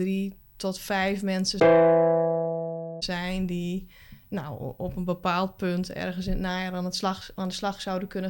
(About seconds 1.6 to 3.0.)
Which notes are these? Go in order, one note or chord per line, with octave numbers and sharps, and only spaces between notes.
E3 C5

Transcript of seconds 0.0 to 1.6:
drie tot vijf mensen